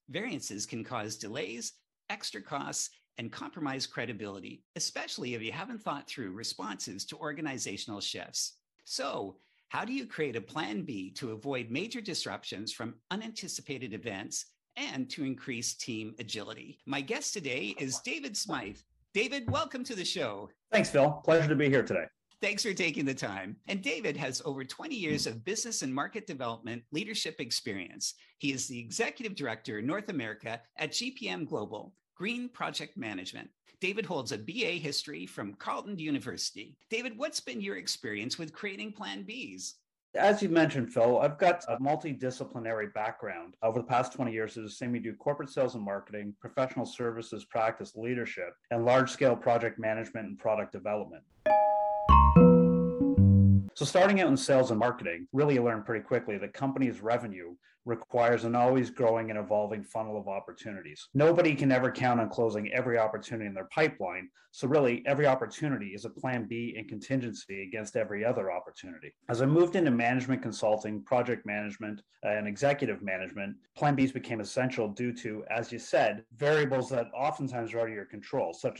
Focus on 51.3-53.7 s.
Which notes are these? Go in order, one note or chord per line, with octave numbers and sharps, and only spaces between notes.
D#5 G#5
C#2 A#5 C6 C#6
F3 B3 B4
C#4
G2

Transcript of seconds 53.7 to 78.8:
So, starting out in sales and marketing, really you learn pretty quickly that companies' revenue requires an always growing and evolving funnel of opportunities. Nobody can ever count on closing every opportunity in their pipeline. So, really, every opportunity is a plan B and contingency against every other opportunity. As I moved into management consulting, project management, and and executive management, Plan Bs became essential due to, as you said, variables that oftentimes are out of your control, such